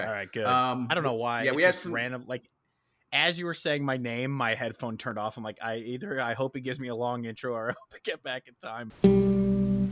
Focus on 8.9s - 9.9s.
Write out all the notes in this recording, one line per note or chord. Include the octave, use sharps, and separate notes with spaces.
B1 G3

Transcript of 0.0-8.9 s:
All right. Good. Um, I don't know why. Yeah, we had some random like as you were saying my name, my headphone turned off. I'm like, I either I hope it gives me a long intro or I hope I get back in time.